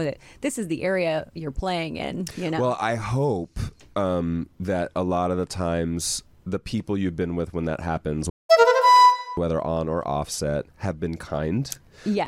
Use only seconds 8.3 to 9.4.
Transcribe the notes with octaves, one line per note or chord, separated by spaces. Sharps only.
E5
A#4
B4
C5
B5